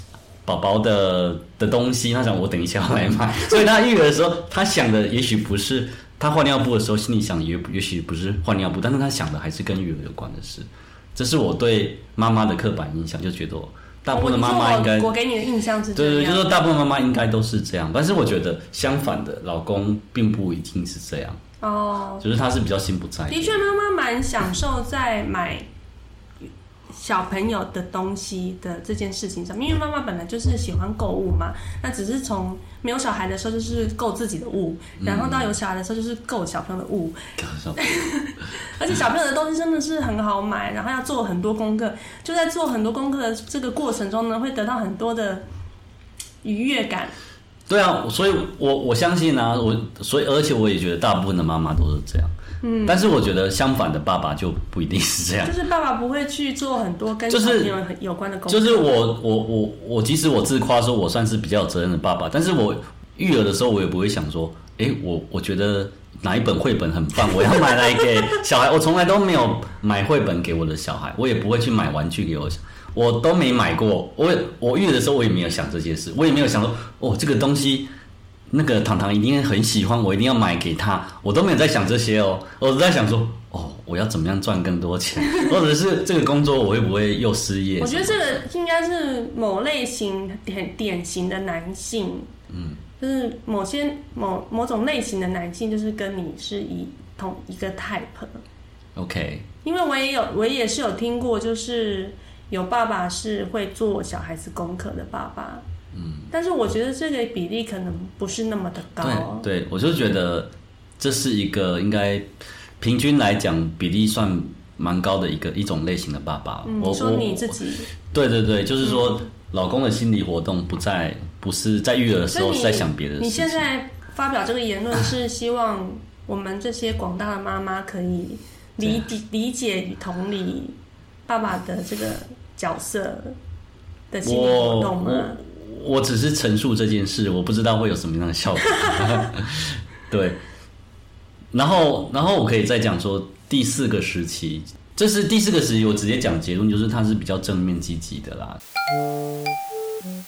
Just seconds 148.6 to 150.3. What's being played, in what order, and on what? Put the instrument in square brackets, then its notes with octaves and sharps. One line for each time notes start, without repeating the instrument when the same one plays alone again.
[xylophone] G5 F6
[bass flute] D3 [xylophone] F5
[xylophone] G5
[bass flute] A4
F#3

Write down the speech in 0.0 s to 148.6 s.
宝宝的的东西，他想我等一下要来买，所以他育儿的时候，他想的也许不是他换尿布的时候心里想也也许不是换尿布，但是他想的还是跟育儿有关的事。这是我对妈妈的刻板印象，就觉得大部分的妈妈应该我给你的印象是对对，就是大部分妈妈应该都是这样，但是我觉得相反的，老公并不一定是这样。哦，就是他是比较心不在。的确，妈妈蛮享受在买小朋友的东西的这件事情上，因为妈妈本来就是喜欢购物嘛。那只是从没有小孩的时候就是购自己的物，然后到有小孩的时候就是购小朋友的物。而且小朋友的东西真的是很好买，然后要做很多功课。就在做很多功课的这个过程中呢，会得到很多的愉悦感。对啊，所以我我相信啊，我所以而且我也觉得大部分的妈妈都是这样。嗯，但是我觉得相反的爸爸就不一定是这样。就是爸爸不会去做很多跟小朋友有关的工作。就是我我我我，即使我自夸说我算是比较有责任的爸爸，但是我育儿的时候，我也不会想说，哎，我我觉得哪一本绘本很棒，我要买来给小孩。我从来都没有买绘本给我的小孩，我也不会去买玩具给我小。我都没买过，我我育儿的时候我也没有想这些事，我也没有想说哦这个东西，那个糖糖一定很喜欢，我一定要买给他，我都没有在想这些哦，我在想说哦我要怎么样赚更多钱， 或者是这个工作我会不会又失业？我觉得这个应该是某类型很典型的男性，嗯，就是某些某某种类型的男性，就是跟你是一 同一个 type，OK，因为我也有我也是有听过，就是。有爸爸是会做小孩子功课的爸爸，嗯，但是我觉得这个比例可能不是那么的高。对，我就觉得这是一个应该平均来讲比例算蛮高的一个一种类型的爸爸。我说你自己，对对对，就是说老公的心理活动不在，不是在育儿的时候在想别的。你现在发表这个言论是希望我们这些广大的妈妈可以理理解与同理爸爸的这个。角色的心理活动吗？我只是陈述这件事，我不知道会有什么样的效果。对，然后，然后我可以再讲说第四个时期，这是第四个时期，我直接讲结论，就是它是比较正面积极的啦。